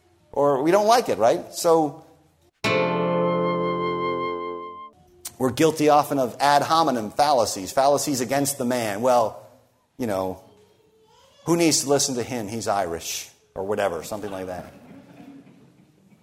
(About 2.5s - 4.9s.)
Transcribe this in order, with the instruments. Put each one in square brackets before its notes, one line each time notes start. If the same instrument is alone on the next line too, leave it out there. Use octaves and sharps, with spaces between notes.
[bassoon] F2 [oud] C3 F3 G#3 [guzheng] A3 D4 [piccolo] C6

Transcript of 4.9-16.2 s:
we're guilty often of ad hominem fallacies, fallacies against the man. Well, you know, who needs to listen to him? He's Irish, or whatever, something like that.